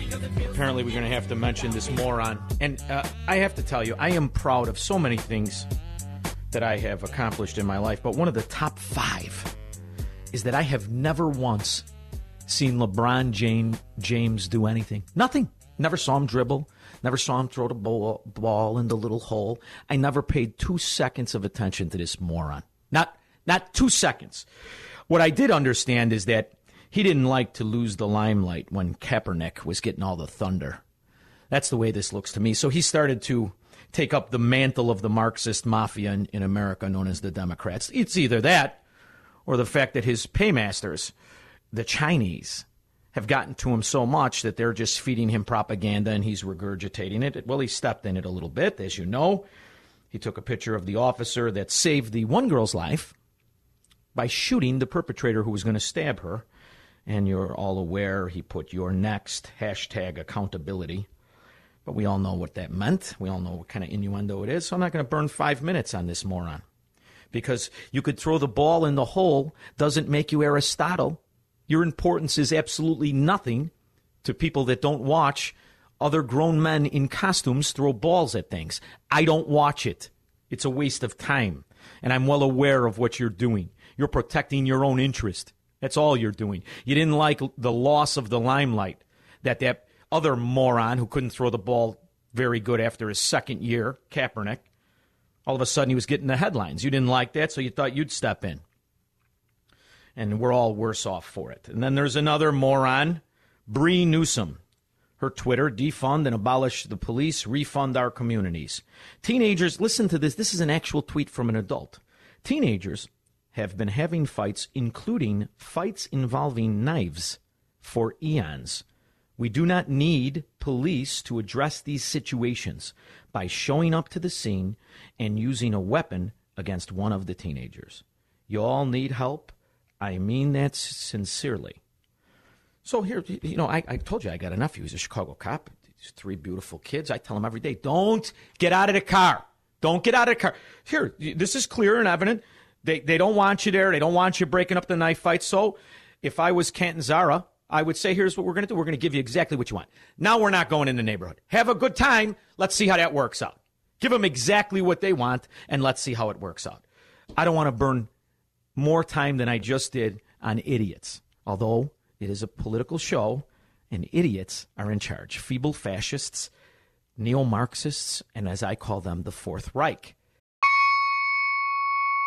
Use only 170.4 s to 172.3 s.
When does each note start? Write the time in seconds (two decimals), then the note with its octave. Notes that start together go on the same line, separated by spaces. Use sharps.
170.63 C#6 C#7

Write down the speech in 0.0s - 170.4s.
Apparently, we're going to have to mention this moron. And uh, I have to tell you, I am proud of so many things that I have accomplished in my life. But one of the top five is that I have never once seen LeBron James, James do anything. Nothing. Never saw him dribble. Never saw him throw the ball, ball in the little hole. I never paid two seconds of attention to this moron. Not not two seconds. What I did understand is that he didn't like to lose the limelight when Kaepernick was getting all the thunder. That's the way this looks to me. So he started to take up the mantle of the Marxist mafia in, in America known as the Democrats. It's either that or the fact that his paymasters, the Chinese, have gotten to him so much that they're just feeding him propaganda and he's regurgitating it. Well, he stepped in it a little bit, as you know. He took a picture of the officer that saved the one girl's life by shooting the perpetrator who was going to stab her. And you're all aware he put your next hashtag accountability. But we all know what that meant. We all know what kind of innuendo it is. So I'm not going to burn five minutes on this moron. Because you could throw the ball in the hole doesn't make you Aristotle. Your importance is absolutely nothing to people that don't watch other grown men in costumes throw balls at things. I don't watch it. It's a waste of time. And I'm well aware of what you're doing. You're protecting your own interest. That's all you're doing. You didn't like the loss of the limelight that that other moron who couldn't throw the ball very good after his second year, Kaepernick, all of a sudden he was getting the headlines. You didn't like that, so you thought you'd step in. And we're all worse off for it. And then there's another moron, Bree Newsom. Her Twitter, defund and abolish the police, refund our communities. Teenagers, listen to this. This is an actual tweet from an adult. Teenagers have been having fights, including fights involving knives, for eons. We do not need police to address these situations by showing up to the scene and using a weapon against one of the teenagers. You all need help. I mean that sincerely. So here, you know, I, I told you I got a nephew. He's a Chicago cop. These three beautiful kids. I tell him every day, don't get out of the car. Don't get out of the car. Here, this is clear and evident. They, they don't want you there. They don't want you breaking up the knife fight. So if I was Canton Zara, I would say, here's what we're going to do. We're going to give you exactly what you want. Now we're not going in the neighborhood. Have a good time. Let's see how that works out. Give them exactly what they want, and let's see how it works out. I don't want to burn more time than I just did on idiots, although it is a political show, and idiots are in charge. Feeble fascists, neo Marxists, and as I call them, the Fourth Reich.